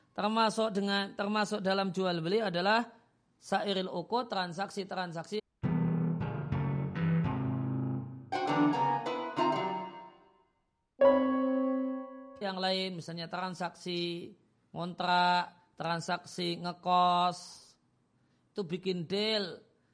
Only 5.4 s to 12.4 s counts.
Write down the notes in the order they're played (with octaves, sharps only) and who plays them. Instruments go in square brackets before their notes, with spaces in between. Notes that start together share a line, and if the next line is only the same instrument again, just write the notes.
[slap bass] B2 E3 G3 B3
A#2 D3 F3
F#2 C#3 A3
G2 E3
G#2 C3
[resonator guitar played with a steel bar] F#4 C5 F#5 G5
D3 E3 F#3 B3 D4
C#3 A#3 B3 G#5 A#5
B3 E4 B4 C5
D#3 C4 F4 E5 A#5
F#3 G3
[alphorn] C4 [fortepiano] C#5 B5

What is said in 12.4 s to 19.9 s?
yang lain misalnya transaksi ngontrak, transaksi ngekos itu bikin deal